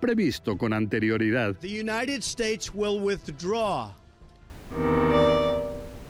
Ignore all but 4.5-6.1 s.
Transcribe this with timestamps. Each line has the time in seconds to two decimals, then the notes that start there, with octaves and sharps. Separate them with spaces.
4.73 E2 C3 D#3
5.10 D5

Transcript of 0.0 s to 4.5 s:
previsto con anterioridad. The United States will withdraw